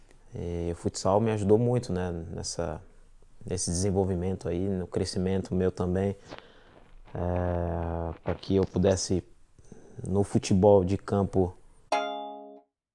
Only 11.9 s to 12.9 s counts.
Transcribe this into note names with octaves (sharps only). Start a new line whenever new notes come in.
G#3 C#4 G#4 F5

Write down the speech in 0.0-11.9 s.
E o futsal me ajudou muito, né, nessa, nesse desenvolvimento aí, no crescimento meu também, para que eu pudesse, no futebol de campo,